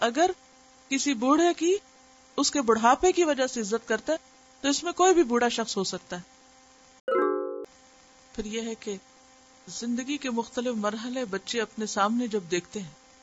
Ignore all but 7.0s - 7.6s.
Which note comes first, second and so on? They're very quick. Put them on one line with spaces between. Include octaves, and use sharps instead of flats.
C5 A#4 F#4 D4 G#4